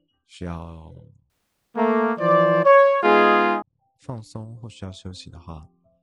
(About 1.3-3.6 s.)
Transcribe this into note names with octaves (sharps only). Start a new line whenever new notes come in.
A3 A#3
E3 F3 C5 D5
C#5
G#3 B3 D#4 F4 G#4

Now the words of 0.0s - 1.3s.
需要